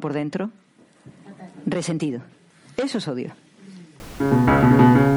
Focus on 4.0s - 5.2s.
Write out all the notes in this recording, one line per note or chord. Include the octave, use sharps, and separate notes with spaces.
C#3
B2
C#2 C#3
B2
C#3
B2
C#3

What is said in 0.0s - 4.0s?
por dentro? Resentido. Eso es odio.